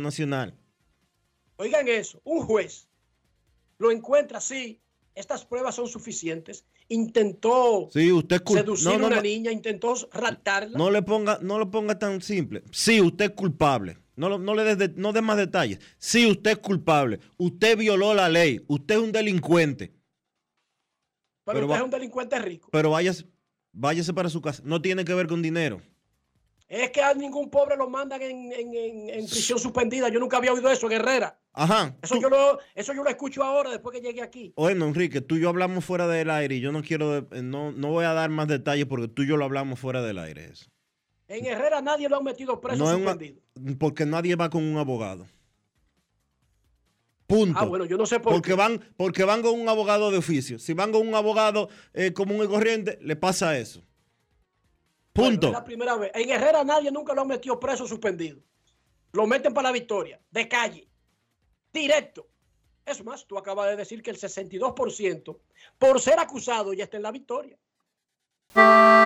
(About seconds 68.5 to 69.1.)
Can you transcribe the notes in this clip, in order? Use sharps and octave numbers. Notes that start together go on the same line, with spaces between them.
A3 G4